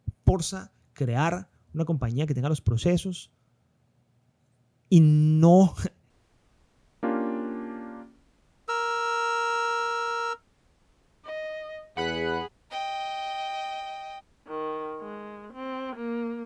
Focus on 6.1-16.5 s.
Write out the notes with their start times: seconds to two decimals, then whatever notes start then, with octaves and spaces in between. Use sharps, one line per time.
7.03 A#3 C#4 D4 F4 G4
8.68 A#4 E6
11.25 D#5
11.97 E2 G#4 F#5 B5 F#6
12.71 D#5 G5
14.47 D#3
15.01 G#3
15.53 C4
15.96 A#3